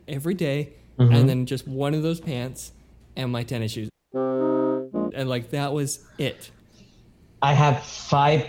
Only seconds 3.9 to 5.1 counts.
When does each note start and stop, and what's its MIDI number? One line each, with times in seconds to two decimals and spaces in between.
4.15 4.84 48
4.15 4.32 67
4.39 4.76 63
4.94 5.08 34
4.94 5.05 56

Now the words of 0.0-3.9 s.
every day, and mm-hmm. then just one of those pants and my tennis shoes.